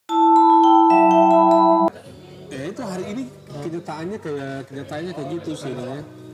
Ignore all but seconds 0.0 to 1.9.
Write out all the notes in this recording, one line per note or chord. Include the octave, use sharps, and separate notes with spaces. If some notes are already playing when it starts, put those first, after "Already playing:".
E4 A5
B5
E4
G5
F#3 E5
G5
E4 B5
B5
G3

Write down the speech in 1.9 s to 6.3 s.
ya itu hari ini kenyataannya kayak kenyataannya kayak gitu sih ya.